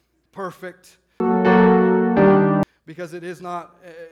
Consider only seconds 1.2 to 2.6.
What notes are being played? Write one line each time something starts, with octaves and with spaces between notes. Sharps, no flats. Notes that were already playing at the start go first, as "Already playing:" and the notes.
Already playing: F#3 A#3 F#4 A4
F#3 A#3 F#4 A4
D#3 G3 D4 G4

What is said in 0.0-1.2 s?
perfect